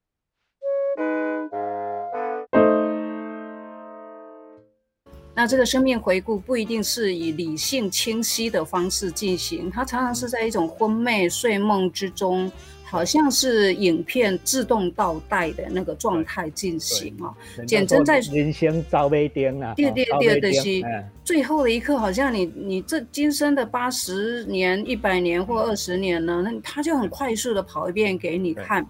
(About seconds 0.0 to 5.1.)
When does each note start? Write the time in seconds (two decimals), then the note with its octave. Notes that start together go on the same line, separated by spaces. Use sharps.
0.63 C#5
0.97 G#3 D#4 B4
1.51 G#2 F5
2.12 D3 B3
2.53 A3 D#4 C5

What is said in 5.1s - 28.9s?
那这个生命回顾不一定是以理性清晰的方式进行，他常常是在一种昏昧睡梦之中。好像是影片自动倒带的那个状态进行啊，简直在人生招杯灯啊，对对对的是最后的一刻，好像你你这今生的八十年、一百年或二十年呢，那他就很快速的跑一遍给你看。